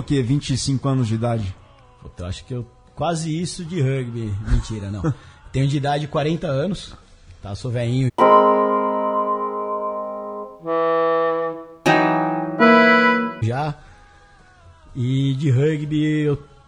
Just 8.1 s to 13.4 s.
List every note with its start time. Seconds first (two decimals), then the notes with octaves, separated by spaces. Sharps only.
8.18 G#3 C4 A#4 B5
10.62 E3
11.86 E3 F#3 D#4 G5 G#5
12.60 A#3 E4 B4